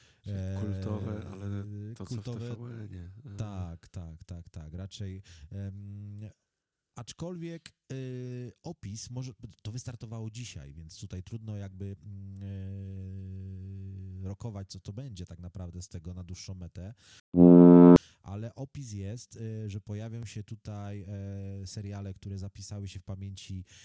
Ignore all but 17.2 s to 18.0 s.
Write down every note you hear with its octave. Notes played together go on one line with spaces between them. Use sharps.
F2